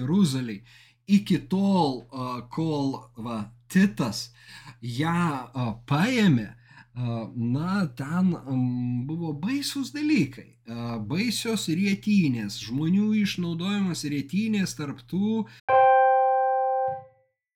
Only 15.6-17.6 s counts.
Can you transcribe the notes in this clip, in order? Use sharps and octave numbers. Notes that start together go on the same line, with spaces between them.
C5 G5